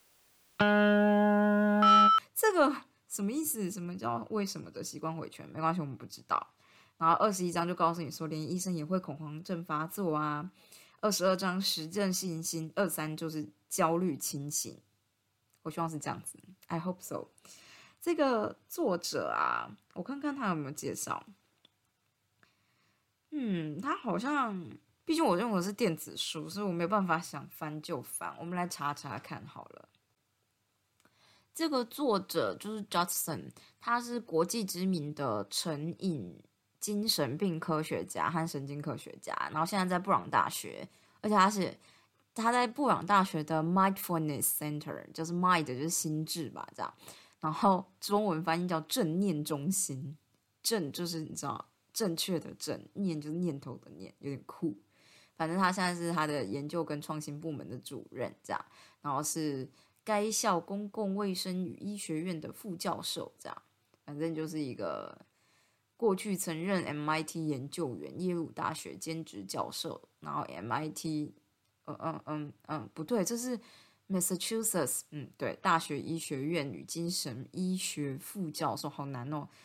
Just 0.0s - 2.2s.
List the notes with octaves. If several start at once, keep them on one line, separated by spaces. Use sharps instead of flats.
G#3
E6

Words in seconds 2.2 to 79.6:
这个什么意思？什么叫为什么的习惯回圈？没关系，我们不知道。然后二十一章就告诉你说，连医生也会恐慌症发作啊。二十二章实证信心，二三就是焦虑清醒。我希望是这样子，I hope so。这个作者啊，我看看他有没有介绍。嗯，他好像，毕竟我用的是电子书，所以我没有办法想翻就翻。我们来查查看好了。这个作者就是 Judson，他是国际知名的成瘾 精神病科学家和神经科学家，然后现在在布朗大学，而且他是 他在布朗大学的 Mindfulness Center，就是 Mind 就是心智吧，这样，然后中文翻译叫正念中心，正就是你知道正确的正，念就是念头的念，有点酷。反正他现在是他的研究跟创新部门的主任，这样，然后是该校公共卫生与医学院的副教授，这样，反正就是一个 过去曾任 MIT 研究员、耶鲁大学兼职教授，然后 MIT，嗯嗯嗯嗯，不对，这是 Massachusetts，嗯，对，大学医学院与精神医学副教授，好难哦，